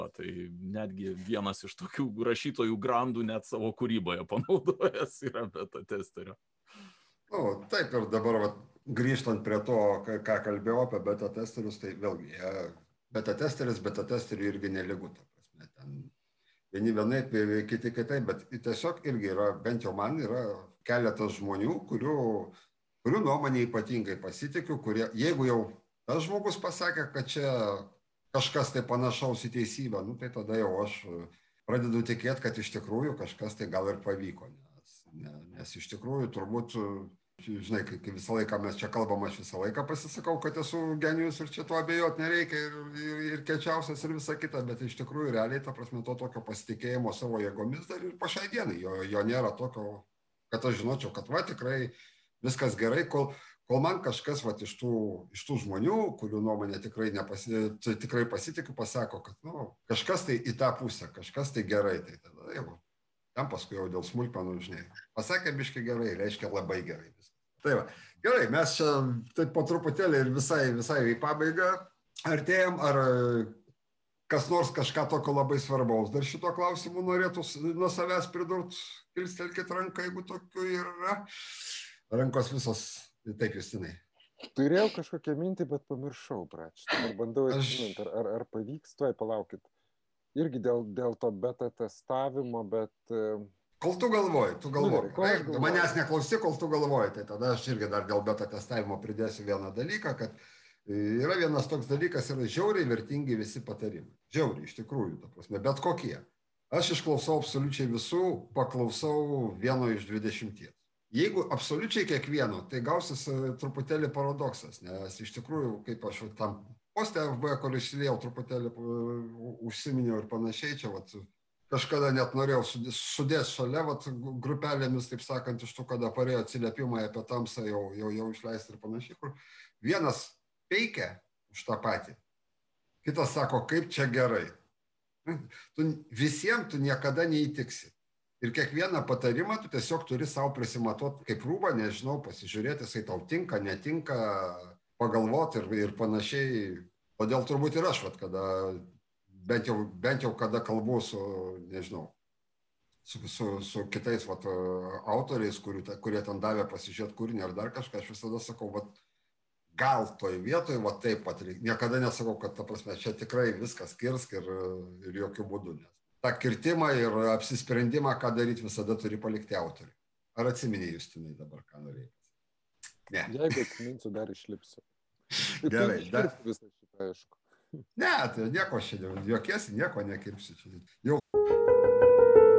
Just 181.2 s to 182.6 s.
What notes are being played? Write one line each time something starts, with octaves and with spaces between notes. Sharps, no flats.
G#4
A#4
B4
B4
B4
A#4
A4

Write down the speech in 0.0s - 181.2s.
va, tai netgi vienas iš tokių rašytojų grandų net savo kūryboje panaudojęs yra beta testerio. Nu, taip ir dabar va, grįžtant prie to, ką kalbėjau apie beta testerius, tai vėlgi, beta testeris, beta testerių irgi neligu, ta prasme, ten vieni vienaip, kiti kitaip, bet tiesiog irgi yra, bent jau man yra keletas žmonių, kurių, kurių nuomonė ypatingai pasitikiu, kurie, jeigu jau tas žmogus pasakė, kad čia kažkas tai panašaus į teisybę, nu, tai tada jau aš pradedu tikėti, kad iš tikrųjų kažkas tai gal ir pavyko. Nes, ne, nes iš tikrųjų turbūt, žinai, kai, kai visą laiką mes čia kalbam, aš visą laiką pasisakau, kad esu genijus ir čia tuo abejot nereikia ir, ir, kečiausias ir visa kita, bet iš tikrųjų realiai, ta prasme, to tokio pasitikėjimo savo jėgomis dar ir po šiai dienai, jo, jo nėra tokio, kad aš žinočiau, kad va tikrai viskas gerai, kol, kol man kažkas va, iš, tų, iš tų žmonių, kurių nuomonė tikrai, nepasi, tikrai pasitikiu, pasako, kad nu, kažkas tai į tą pusę, kažkas tai gerai, tai tada jau, tam paskui jau dėl smulkmenų, žinai, pasakė biškai gerai, reiškia labai gerai. Tai va, gerai, mes čia taip po truputėlį ir visai, visai į pabaigą artėjom, ar kas nors kažką tokio labai svarbaus dar šito klausimu norėtų nuo savęs pridurt, kilstelkit ranką, jeigu tokių yra. Rankos visos, taip, Justinai. Turėjau kažkokią mintį, bet pamiršau pračį. Ar bandau atsiminti, ar, ar, ar pavyks, tuoj palaukit. Irgi dėl, dėl to beta testavimo, bet... Kol tu galvoji, tu galvoji. Nu, galvoju. Manęs neklausi, kol tu galvoji, tai tada aš irgi dar dėl beta testavimo pridėsiu vieną dalyką, kad uh, Yra vienas toks dalykas, yra žiauriai vertingi visi patarimai. Žiauriai, iš tikrųjų, ta prasme, bet kokie. Aš išklausau absoliučiai visų, paklausau vieno iš dvidešimties. Jeigu absoliučiai kiekvieno, tai gausis e, truputėlį paradoksas, nes iš tikrųjų, kaip aš tam postė FB, kur išlėjau truputėlį, e, užsiminiau ir panašiai, čia vat, kažkada net norėjau sudėti šalia vat, grupelėmis, taip sakant, iš tų, kada parėjo atsiliepimai apie tamsą jau, jau, jau išleisti ir panašiai, kur vienas peikia už tą patį. Kitas sako, kaip čia gerai. Tu, visiems tu niekada neįtiksi. Ir kiekvieną patarimą tu tiesiog turi savo prisimatuoti kaip rūbą, nežinau, pasižiūrėti, jisai tau tinka, netinka, pagalvoti ir, ir panašiai. Todėl turbūt ir aš, vat, kada, bent jau, bent jau kada kalbu su, nežinau, su, su, su kitais vat, autoriais, kurių, kurie ten davė pasižiūrėti kūrinį ar dar kažką, aš visada sakau, vat, gal toj vietoj, va taip pat reikia. Niekada nesakau, kad, ta prasme, čia tikrai viskas kirsk ir, ir jokių būdų. Nes tą kirtimą ir apsisprendimą, ką daryti, visada turi palikti autoriui. Ar atsiminėjai, Justinai, dabar, ką norėjai? Ne. Jeigu atsiminsiu, dar išlipsiu. Gerai, dar. Visą aišku. Ne, tai nieko šiandien, jokiesi, nieko nekirpsi. Jau